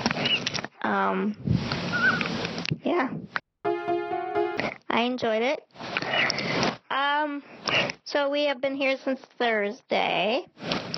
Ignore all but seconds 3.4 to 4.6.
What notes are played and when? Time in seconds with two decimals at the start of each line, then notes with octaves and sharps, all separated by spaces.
3.65 F4 G#4
3.88 F4
4.11 F#4
4.35 F4 G#4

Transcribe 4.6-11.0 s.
I enjoyed it. Um, so we have been here since Thursday.